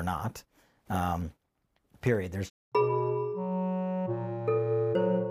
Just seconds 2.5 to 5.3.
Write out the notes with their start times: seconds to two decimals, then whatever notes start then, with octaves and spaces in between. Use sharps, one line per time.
2.75 B2 G#4 B5
3.34 F#3
4.08 A#2
4.48 A4
4.95 F#3 C5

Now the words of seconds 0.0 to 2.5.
not. Um, period. There's